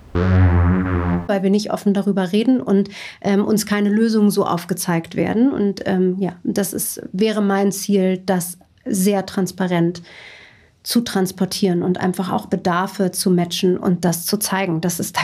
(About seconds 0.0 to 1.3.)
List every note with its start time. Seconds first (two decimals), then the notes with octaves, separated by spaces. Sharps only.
0.15 F2
0.22 F#2
0.46 F2
0.70 F#2
0.85 F#2
0.94 F2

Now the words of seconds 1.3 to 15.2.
Weil wir nicht offen darüber reden und ähm, uns keine Lösungen so aufgezeigt werden. Und ähm, ja, das ist, wäre mein Ziel, das sehr transparent zu transportieren und einfach auch Bedarfe zu matchen und das zu zeigen, dass es da